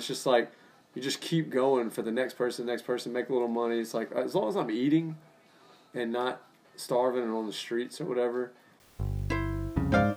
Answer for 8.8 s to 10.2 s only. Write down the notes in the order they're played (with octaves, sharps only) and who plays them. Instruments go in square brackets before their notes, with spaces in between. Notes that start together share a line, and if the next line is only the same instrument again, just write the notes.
[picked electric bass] G1
[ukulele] E4 C5
[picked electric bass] C2 F2 C#3
[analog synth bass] G#2 [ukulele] D#4 D5 [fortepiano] C5 F5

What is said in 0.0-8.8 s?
it's just like you just keep going for the next person, next person, make a little money. It's like as long as I'm eating and not starving and on the streets or whatever,